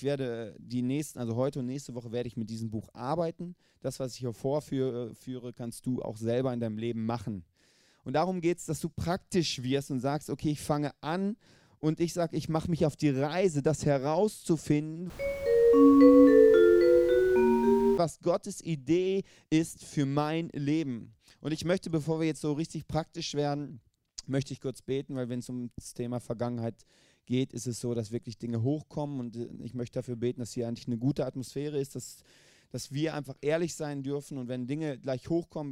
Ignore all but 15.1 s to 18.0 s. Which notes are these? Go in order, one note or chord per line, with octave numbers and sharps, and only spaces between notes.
C#5
A#4
C#4
B4
A4
F4
B4
F#4
A#3
G4